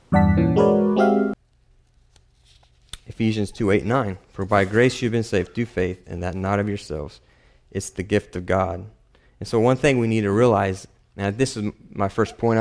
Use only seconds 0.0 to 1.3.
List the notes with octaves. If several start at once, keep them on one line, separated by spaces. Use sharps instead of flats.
E2 G2 D5 F#5 A5 B6
A#2 E3 C#4
G#3 F#4 A#4 B4 C#5 D5
G#3 C4 F#4 G4 E5 F5